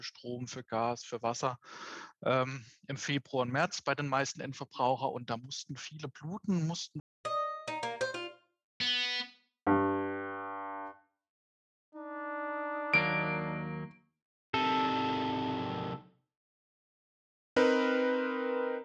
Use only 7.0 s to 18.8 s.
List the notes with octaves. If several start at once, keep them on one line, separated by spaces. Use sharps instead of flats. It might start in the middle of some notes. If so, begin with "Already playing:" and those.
D#5
D#4
A#3
C5
F4
B3
G2
D4 D#4
D#2 F#3 A#3 D7
C3 D#3 A4
C4 D#4 A#4 B4